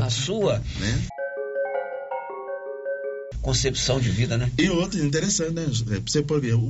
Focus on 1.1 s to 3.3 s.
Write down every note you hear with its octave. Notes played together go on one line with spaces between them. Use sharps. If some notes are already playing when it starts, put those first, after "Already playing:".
Already playing: F5 G#5
C#5
G#4
C#5
G5
C5 F5 G#5
C5
C5 G5 A#5
G4
C#5
G#4
C#5
G#4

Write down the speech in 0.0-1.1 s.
na sua Né?